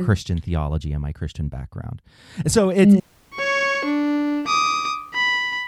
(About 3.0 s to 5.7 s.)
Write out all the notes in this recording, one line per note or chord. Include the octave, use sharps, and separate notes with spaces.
C#5 C#6
D4
D6 D#6
B5